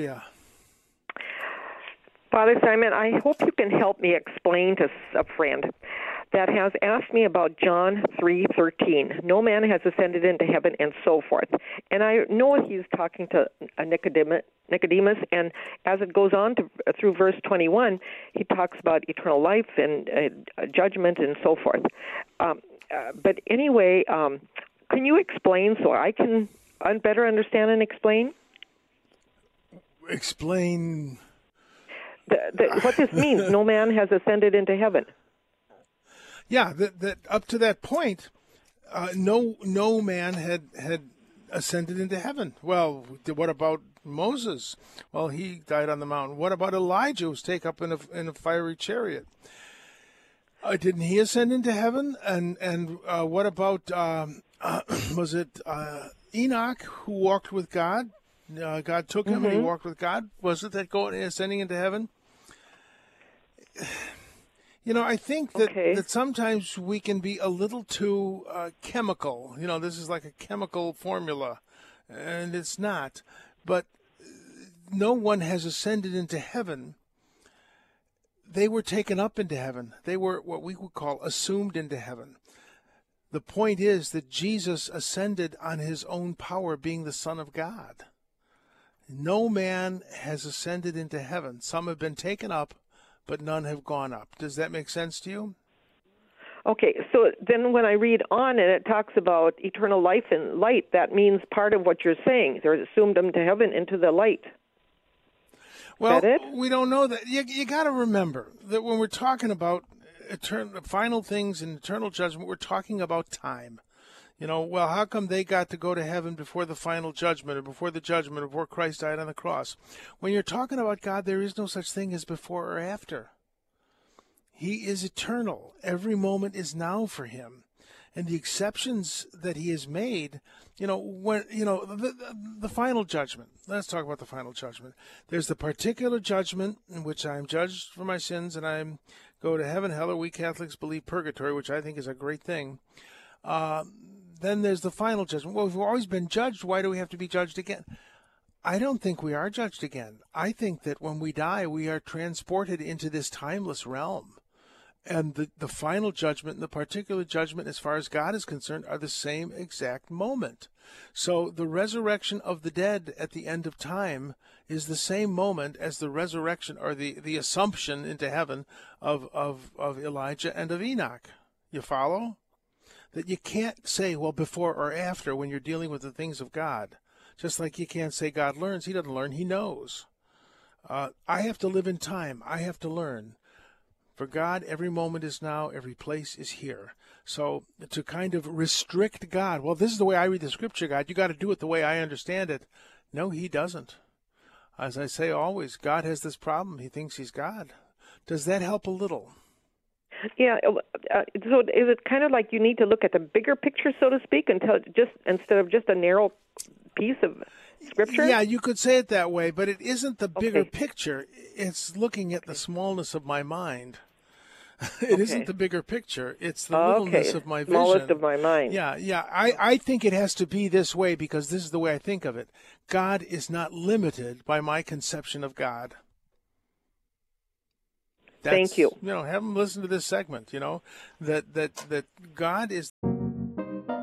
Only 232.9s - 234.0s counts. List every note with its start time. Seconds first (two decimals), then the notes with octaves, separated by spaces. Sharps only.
233.03 E2 C3 F#3 A#3
233.57 G3 D#4 C5
233.89 B3 D5 D#5 F5 A#5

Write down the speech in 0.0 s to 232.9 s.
you? Father Simon, I hope you can help me explain to a friend that has asked me about John 3:13. No man has ascended into heaven and so forth. And I know he's talking to Nicodemus, Nicodemus and as it goes on to, through verse 21, he talks about eternal life and uh, judgment and so forth. Um, uh, but anyway, um, can you explain so I can better understand and explain? Explain the, the, what this means. no man has ascended into heaven. Yeah, that, that up to that point, uh, no no man had had ascended into heaven. Well, what about Moses? Well, he died on the mountain. What about Elijah, who was taken up in a in a fiery chariot? Uh, didn't he ascend into heaven? And and uh, what about um, was it uh, Enoch who walked with God? Uh, God took him mm-hmm. and he mm-hmm. walked with God. Was it that going ascending into heaven? You know, I think that, okay. that sometimes we can be a little too uh, chemical. You know, this is like a chemical formula, and it's not. But no one has ascended into heaven. They were taken up into heaven. They were what we would call assumed into heaven. The point is that Jesus ascended on his own power, being the Son of God. No man has ascended into heaven. Some have been taken up, but none have gone up. Does that make sense to you? Okay, so then when I read on and it talks about eternal life and light, that means part of what you're saying. They're assumed into heaven into the light. Well, we don't know that. You, you got to remember that when we're talking about eternal, final things and eternal judgment, we're talking about time. You know, well, how come they got to go to heaven before the final judgment or before the judgment, before Christ died on the cross? When you're talking about God, there is no such thing as before or after. He is eternal. Every moment is now for him. And the exceptions that he has made, you know, when, you know, the, the, the final judgment. Let's talk about the final judgment. There's the particular judgment in which I am judged for my sins and I go to heaven, hell, or we Catholics believe purgatory, which I think is a great thing. Uh, then there's the final judgment. Well, we've always been judged. Why do we have to be judged again? I don't think we are judged again. I think that when we die, we are transported into this timeless realm. And the, the final judgment and the particular judgment, as far as God is concerned, are the same exact moment. So the resurrection of the dead at the end of time is the same moment as the resurrection or the, the assumption into heaven of, of, of Elijah and of Enoch. You follow? that you can't say, well, before or after when you're dealing with the things of God. Just like you can't say God learns, He doesn't learn, He knows. Uh, I have to live in time. I have to learn. For God, every moment is now, every place is here. So to kind of restrict God, well, this is the way I read the scripture, God. You got to do it the way I understand it. No, He doesn't. As I say always, God has this problem. He thinks He's God. Does that help a little? Yeah. Uh, uh, so is it kind of like you need to look at the bigger picture, so to speak, until just instead of just a narrow piece of scripture? Yeah, you could say it that way, but it isn't the bigger okay. picture. It's looking at the smallness of my mind. It okay. not the bigger picture. It's the okay. littleness of my vision. Smallest of my mind. Yeah, yeah. I, I think it has to be this way because this is the way I think of it. God is not limited by my conception of God. That's, Thank you. You know, have them listen to this segment. You know, that that that God is